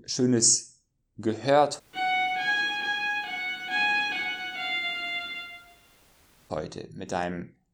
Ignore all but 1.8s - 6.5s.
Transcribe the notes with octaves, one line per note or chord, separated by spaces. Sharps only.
F#5
G#5
G#5
F#5
G#5
F#5
F5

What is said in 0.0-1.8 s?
Schönes gehört